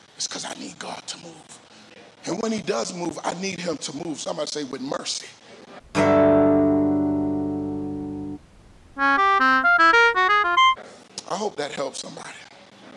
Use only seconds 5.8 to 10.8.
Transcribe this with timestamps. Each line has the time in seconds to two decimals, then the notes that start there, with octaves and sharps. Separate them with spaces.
5.95 G2 D3 F#3 A4 E5
8.99 C#4
9.17 G4
9.40 C4
9.64 F5
9.79 E4
9.93 A#4
10.16 F#4
10.29 G#4
10.44 F4
10.57 C6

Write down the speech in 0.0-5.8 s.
is because I need God to move. And when he does move, I need him to move. Somebody say with mercy.